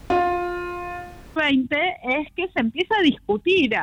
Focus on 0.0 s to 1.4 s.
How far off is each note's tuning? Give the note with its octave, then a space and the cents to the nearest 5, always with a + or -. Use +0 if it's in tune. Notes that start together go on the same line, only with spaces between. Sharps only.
F4 +15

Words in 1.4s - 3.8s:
XX es que se empieza a discutir